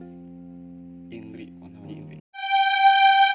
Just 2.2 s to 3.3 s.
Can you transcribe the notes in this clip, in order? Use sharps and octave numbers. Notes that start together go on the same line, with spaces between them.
G5